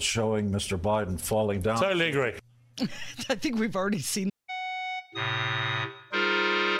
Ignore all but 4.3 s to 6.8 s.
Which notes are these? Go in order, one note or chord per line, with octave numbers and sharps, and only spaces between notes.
F#5
A2 C3 D#6
G3 D#4 F4 G#4 A#4 C5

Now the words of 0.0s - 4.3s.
showing Mr. Biden falling down. Totally agree. I think we've already seen